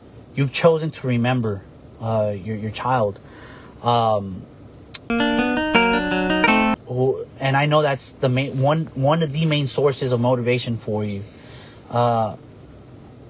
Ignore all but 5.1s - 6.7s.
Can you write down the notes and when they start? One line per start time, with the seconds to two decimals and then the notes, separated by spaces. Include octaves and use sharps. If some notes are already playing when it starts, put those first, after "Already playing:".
Already playing: A#3
5.20 D4
5.39 B3
5.57 D#4
5.75 F#3 A#3 A#4
5.93 D4
6.11 F#3
6.30 D#4
6.44 A#4
6.48 A3 C4 A4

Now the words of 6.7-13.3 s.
and I know that's the main one one of the main sources of motivation for you. Uh,